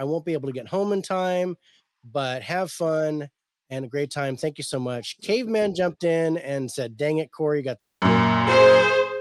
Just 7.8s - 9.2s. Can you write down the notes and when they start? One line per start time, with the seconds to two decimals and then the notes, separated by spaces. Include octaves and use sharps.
8.02 F#2 A#2
8.49 G#4 C5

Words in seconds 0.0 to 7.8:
won't be able to get home in time, but have fun and a great time. Thank you so much. Caveman jumped in and said, "Dang it, Corey, you got